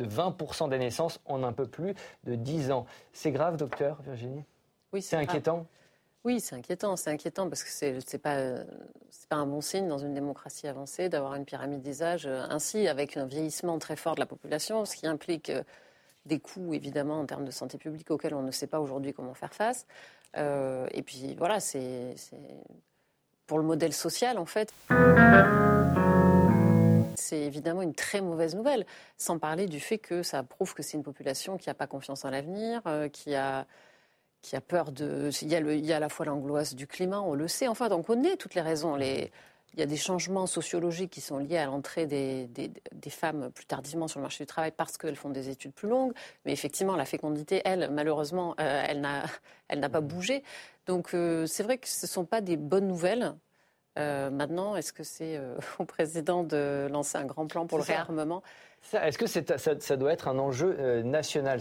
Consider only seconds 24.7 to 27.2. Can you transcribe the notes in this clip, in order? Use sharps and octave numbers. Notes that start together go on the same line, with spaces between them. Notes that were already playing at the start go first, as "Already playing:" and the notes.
F2 C3 E3 B3
A#3
G3
F2 C#3 G#3
F2 C#3 E3 F#3
A2 E3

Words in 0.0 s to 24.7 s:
20% des naissances en un peu plus de 10 ans. C'est grave, docteur Virginie? Oui, c'est inquiétant? Oui, c'est inquiétant. C'est inquiétant parce que c'est n'est pas pas un bon signe dans une démocratie avancée d'avoir une pyramide des âges euh, ainsi avec un vieillissement très fort de la population, ce qui implique euh, des coûts évidemment en termes de santé publique auxquels on ne sait pas aujourd'hui comment faire face. Euh, et puis voilà, c'est pour le modèle social, en fait,